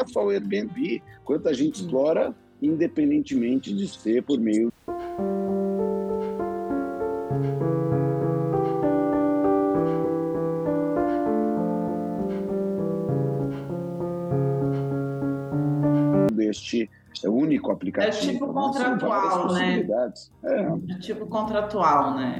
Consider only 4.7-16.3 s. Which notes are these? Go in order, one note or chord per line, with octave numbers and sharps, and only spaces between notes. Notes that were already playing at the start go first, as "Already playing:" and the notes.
F4
G3
G3
A4
A4
F4
C#4
A4
C#3
E3
C#3
E3
G4
D4
D4
G4
E3
E3
E3
D4
F4
A3
F3
F3
G3
G3
E3
C#3
C#4
F3
F3
C#3
C#4
C#4
C#4
D3
D4
G3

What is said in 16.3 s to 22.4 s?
deste é o único aplicativo. É tipo contratual, né? É. é tipo contratual, né?